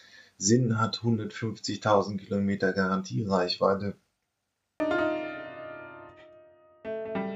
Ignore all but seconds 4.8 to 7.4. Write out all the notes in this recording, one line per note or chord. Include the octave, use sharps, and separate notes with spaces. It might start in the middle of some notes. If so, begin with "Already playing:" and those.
Already playing: D4 D#4
F4
D#4
A3
A3
G3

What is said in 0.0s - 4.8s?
Sinn hat 150.000 Kilometer Garantiereichweite